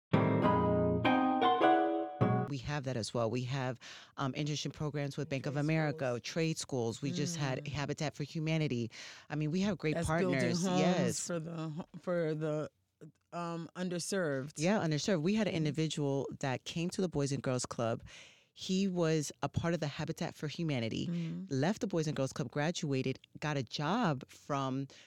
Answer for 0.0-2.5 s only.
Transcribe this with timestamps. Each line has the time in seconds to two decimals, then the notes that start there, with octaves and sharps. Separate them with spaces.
0.13 A2 D#3 E3 G3 A3 C4
0.42 F2 A#2 G#3 D#4 B5
1.04 B3 C4 D#4 G5 G#5 A#5
1.42 A#4 F#5 A5 B5 C6
1.61 E4 G#4 C#5 D5 E5 F#5
2.21 B2 F#3 G#3